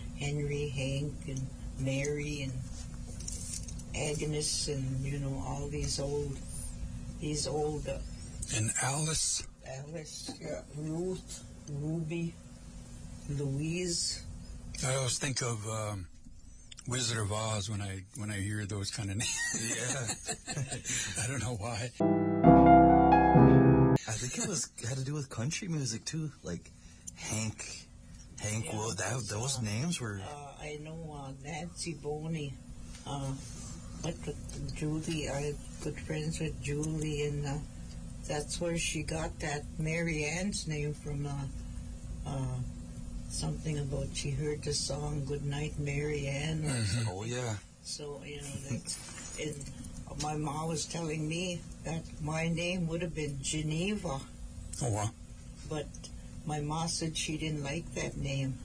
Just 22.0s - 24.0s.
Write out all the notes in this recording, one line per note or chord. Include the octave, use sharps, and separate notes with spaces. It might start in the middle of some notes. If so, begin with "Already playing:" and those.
Already playing: G#2 E3 G3 E5
C2 C3 E3 F5
F5
F#5
G#5
C#2 C3 E3